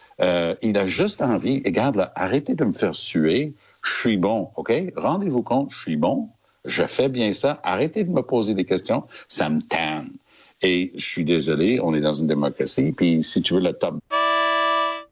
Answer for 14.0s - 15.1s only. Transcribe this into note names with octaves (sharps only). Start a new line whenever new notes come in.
E4 D5